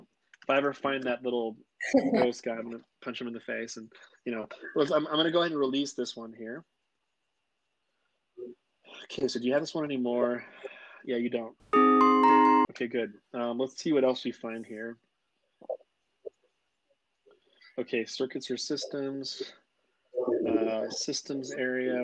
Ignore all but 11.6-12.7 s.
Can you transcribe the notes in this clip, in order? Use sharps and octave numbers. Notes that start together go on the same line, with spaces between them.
C4 D#4 G#4 D#6
C6
A#5
C4 D#4 G#4 C6
C6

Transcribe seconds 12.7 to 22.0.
Okay, good. Um, let's see what else we find here. Okay, circuits or systems. Uh, systems area.